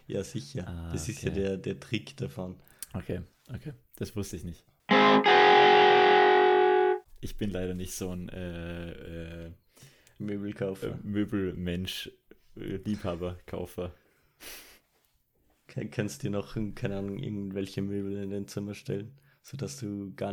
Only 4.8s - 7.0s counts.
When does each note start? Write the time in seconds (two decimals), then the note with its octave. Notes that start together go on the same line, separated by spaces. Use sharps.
4.91 G#3 C4
5.26 F#4 G#4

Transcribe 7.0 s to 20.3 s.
Ich bin leider nicht so ein äh, äh, Möbelkaufer. Äh, Möbelmensch, Liebhaber, Kaufer. Kannst du dir noch, keine Ahnung, irgendwelche Möbel in dein Zimmer stellen, sodass du gar